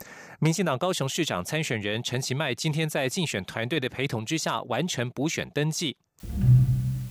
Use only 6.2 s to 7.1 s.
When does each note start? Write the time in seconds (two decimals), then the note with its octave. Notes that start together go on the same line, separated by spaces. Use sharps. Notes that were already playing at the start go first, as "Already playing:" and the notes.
6.23 E3
6.29 A#3
6.35 G3
6.41 B2
6.47 D4